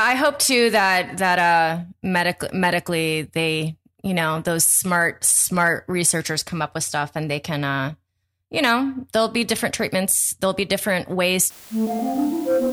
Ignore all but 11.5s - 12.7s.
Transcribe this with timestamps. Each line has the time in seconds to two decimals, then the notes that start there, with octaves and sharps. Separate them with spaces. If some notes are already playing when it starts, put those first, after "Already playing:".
11.72 A3
11.88 F5
12.01 C4
12.16 D4
12.31 E4
12.45 C5
12.59 B3